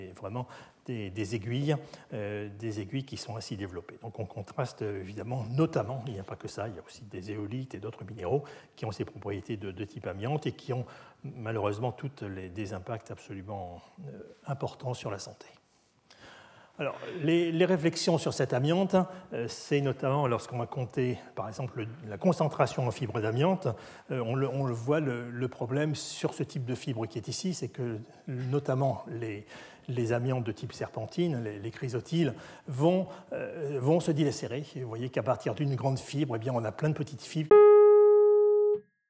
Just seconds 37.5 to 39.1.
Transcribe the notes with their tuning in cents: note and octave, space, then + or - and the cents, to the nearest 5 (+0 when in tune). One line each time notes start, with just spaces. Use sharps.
G#4 +5